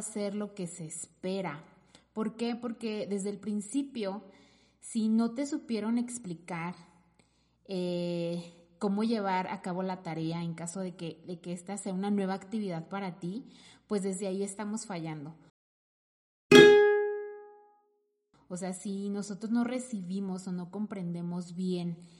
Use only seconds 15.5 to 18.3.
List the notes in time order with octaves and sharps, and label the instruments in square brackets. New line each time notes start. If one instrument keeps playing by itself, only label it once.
[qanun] G#4 G#5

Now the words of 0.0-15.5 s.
a ser lo que se espera. ¿Por qué? Porque desde el principio, si no te supieron explicar eh, cómo llevar a cabo la tarea en caso de que, de que esta sea una nueva actividad para ti, pues desde ahí estamos fallando.